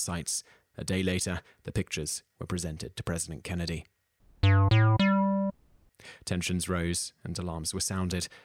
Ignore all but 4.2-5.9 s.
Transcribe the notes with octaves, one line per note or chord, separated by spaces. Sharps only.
G2
A2
G3